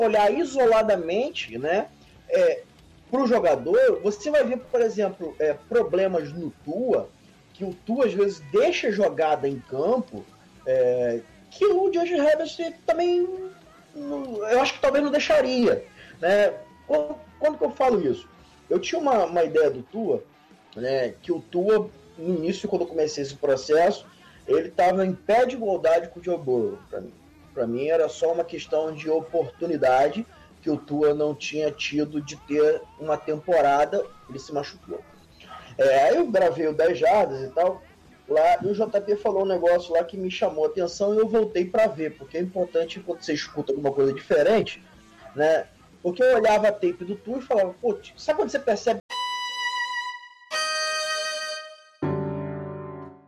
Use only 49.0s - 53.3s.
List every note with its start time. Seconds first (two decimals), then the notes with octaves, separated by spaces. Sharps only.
49.10 B5
50.51 D#5 G6
52.02 F#2 D3 G3 C#4 D4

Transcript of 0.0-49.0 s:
olhar isoladamente, né, é, para o jogador, você vai ver, por exemplo, é, problemas no Tua, que o Tua às vezes deixa jogada em campo, é, que o Josh Herbert também, não- eu acho que talvez não deixaria, né? Quando, quando que eu falo isso? Eu tinha uma, uma ideia do Tua, né, que o Tua, no início, quando eu comecei esse processo, ele estava em pé de igualdade com o Joe Burrow, para mim. Para mim era só uma questão de oportunidade que o Tua não tinha tido de ter uma temporada, ele se machucou. É, aí eu gravei o 10 jardas e tal, lá, e o JP falou um negócio lá que me chamou a atenção e eu voltei para ver, porque é importante quando você escuta alguma coisa diferente, né? Porque eu olhava a tape do Tua e falava, pô, sabe quando você percebe